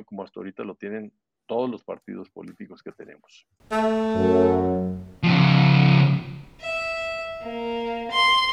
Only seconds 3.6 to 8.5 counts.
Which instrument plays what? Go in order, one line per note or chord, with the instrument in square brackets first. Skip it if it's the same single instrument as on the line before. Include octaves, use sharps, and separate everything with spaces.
[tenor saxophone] A3
[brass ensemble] F#2
[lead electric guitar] C#3 F3
[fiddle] E5
A#3
C6